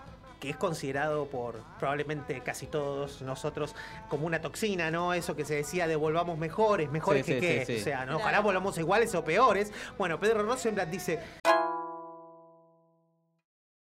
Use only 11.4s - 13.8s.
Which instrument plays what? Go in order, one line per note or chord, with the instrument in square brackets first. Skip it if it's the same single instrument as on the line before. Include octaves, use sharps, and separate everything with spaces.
[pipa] E3 E4 F4 G#5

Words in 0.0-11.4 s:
que es considerado por probablemente casi todos nosotros como una toxina, ¿no? Eso que se decía de volvamos mejores, mejores Sí, que sí, qué. sí, sí. O sea, ojalá volvamos iguales o peores. Bueno, Pedro Rosenblatt dice,